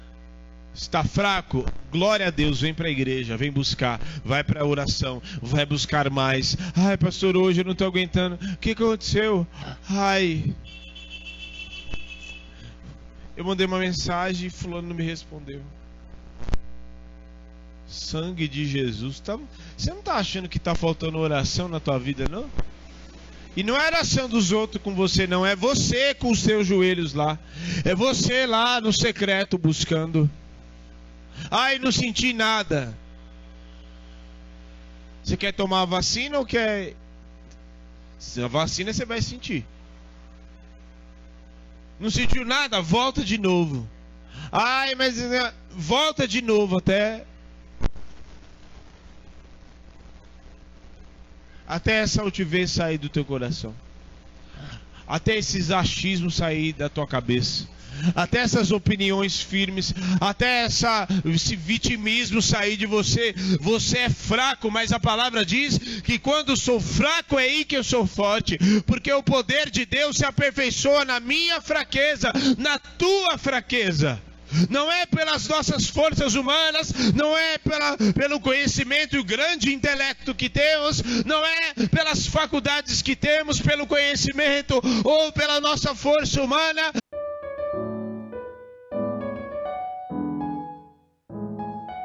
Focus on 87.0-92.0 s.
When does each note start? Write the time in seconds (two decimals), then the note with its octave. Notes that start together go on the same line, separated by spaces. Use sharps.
87.13 D5
87.43 C#5
87.58 D5
87.73 A2 F#3 A3 C#4
88.32 B4
88.91 A2 G#3 B3 D5
89.21 C#5
89.36 C#5
89.51 D5
89.65 F#5
90.10 E2 D3 G#3 B3
90.41 G#5
91.29 A2 E3 G#3
91.59 G#5
91.88 F#5